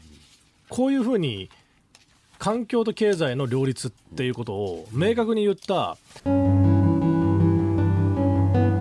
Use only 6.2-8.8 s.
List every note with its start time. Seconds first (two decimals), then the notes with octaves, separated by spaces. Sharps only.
6.26 G2 C#4
6.45 G2
6.64 E3
6.83 E3
7.02 E3
7.22 G2
7.40 E3
7.59 G2
7.78 G2 D4
7.97 E3
8.16 G2 C#4
8.36 G2
8.54 E3 B3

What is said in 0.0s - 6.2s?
こういうふうに環境と経済の両立っていうことを明確に言った